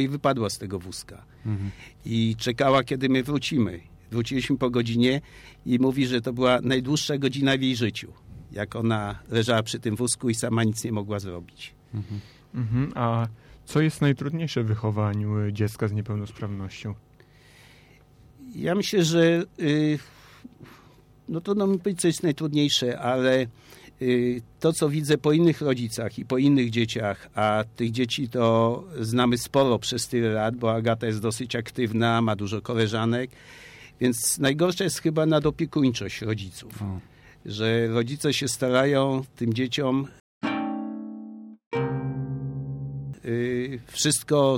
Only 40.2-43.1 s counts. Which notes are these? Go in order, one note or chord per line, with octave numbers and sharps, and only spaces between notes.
A3 C#4 D#4 C5 D5 G5
C#2 C3 A#4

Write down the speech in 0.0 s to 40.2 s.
i wypadła z tego wózka. I czekała, kiedy my wrócimy. Wróciliśmy po godzinie i mówi, że to była najdłuższa godzina w jej życiu. Jak ona leżała przy tym wózku i sama nic nie mogła zrobić. Mhm. A co jest najtrudniejsze w wychowaniu y, dziecka z niepełnosprawnością? Ja myślę, że y, no trudno mi powiedzieć, co jest najtrudniejsze, ale y, to, co widzę po innych rodzicach i po innych dzieciach, a tych dzieci to znamy sporo przez tyle lat, bo Agata jest dosyć aktywna, ma dużo koleżanek, więc najgorsza jest chyba nadopiekuńczość rodziców. O. Że rodzice się starają tym dzieciom